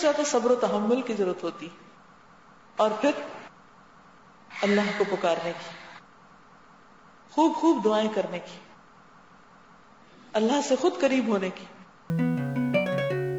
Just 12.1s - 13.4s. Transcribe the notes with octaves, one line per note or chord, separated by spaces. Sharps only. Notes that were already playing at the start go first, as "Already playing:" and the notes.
Already playing: E3
B3
C#3
B3
F#3 D5
C#5
C#3
C#5
C#3 F#4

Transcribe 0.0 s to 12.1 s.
زیادہ صبر و تحمل کی ضرورت ہوتی۔ اور پھر اللہ کو پکارنے کی۔ خوب خوب دعائیں کرنے کی، اللہ سے خود قریب ہونے کی،